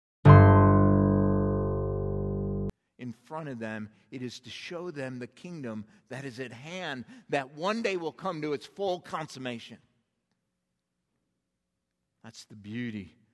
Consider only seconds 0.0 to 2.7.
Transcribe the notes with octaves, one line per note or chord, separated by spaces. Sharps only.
G1 C6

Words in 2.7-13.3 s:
in front of them, it is to show them the kingdom that is at hand, that one day will come to its full consummation. That's the beauty